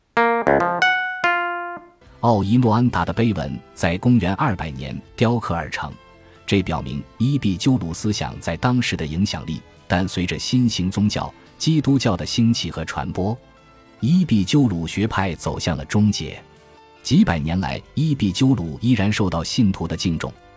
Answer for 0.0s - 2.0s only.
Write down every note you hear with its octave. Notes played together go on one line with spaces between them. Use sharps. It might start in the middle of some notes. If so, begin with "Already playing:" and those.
A#3
C#2
F3
F#5
F4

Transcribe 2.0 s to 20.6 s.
奥伊诺安达的碑文在公元二百年雕刻而成。这表明伊壁鸠鲁思想在当时的影响力，但随着新型宗教基督教的兴起和传播，伊壁鸠鲁学派走向了终结。几百年来，伊壁鸠鲁依然受到信徒的敬重，